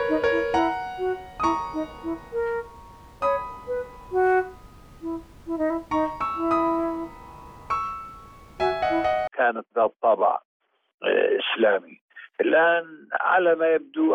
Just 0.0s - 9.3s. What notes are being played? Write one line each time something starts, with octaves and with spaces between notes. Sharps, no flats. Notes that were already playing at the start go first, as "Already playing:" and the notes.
Already playing: A#4 B4 C#5
D#4
A#4 C#5
E4
E4 F#5 A#5
F#4
D#6
E4 A#5 C#6
D#4
E4
A#4
C#5 B5 D#6
B4
F#4
E4
E4
D#4
E4
D#4 A#5 C#6
C#6 E6
E4
B5 D#6
C#6 E6
F#4 E5 G#5
D#5 F#5
E4
D#5 F#5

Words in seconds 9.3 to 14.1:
كانت ذات طابع. إسلامي. الآن على ما يبدو